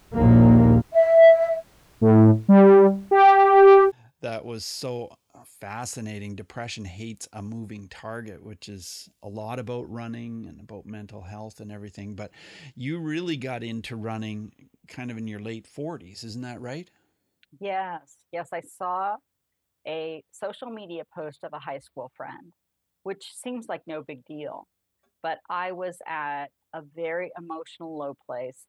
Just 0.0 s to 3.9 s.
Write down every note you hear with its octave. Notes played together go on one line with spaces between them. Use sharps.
A#1 D#2 A#3
E5
A2
G3
G4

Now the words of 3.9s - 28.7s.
that was so fascinating. Depression hates a moving target, which is a lot about running and about mental health and everything. But you really got into running kind of in your late 40s, isn't that right? Yes. Yes, I saw a social media post of a high school friend, which seems like no big deal. But I was at a very emotional low place.